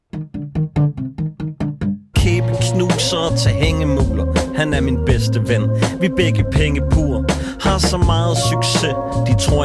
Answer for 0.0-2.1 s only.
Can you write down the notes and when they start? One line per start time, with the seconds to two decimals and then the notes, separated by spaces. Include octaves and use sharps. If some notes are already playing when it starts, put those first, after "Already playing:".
0.13 D#3
0.34 D3
0.55 D#3
0.76 D3
0.97 C3
1.18 D#3
1.40 D#3
1.60 D3
1.81 G2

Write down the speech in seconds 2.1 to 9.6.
kæbe, knuser og tager hængemuler. Han er min bedste ven. Vi begge penge pur Har så meget succes. De tror